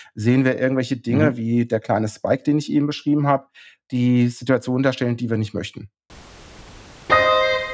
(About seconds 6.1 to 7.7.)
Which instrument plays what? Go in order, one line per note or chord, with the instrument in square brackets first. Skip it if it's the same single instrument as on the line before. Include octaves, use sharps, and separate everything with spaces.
[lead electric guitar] C5 [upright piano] D#5 D#6 A#6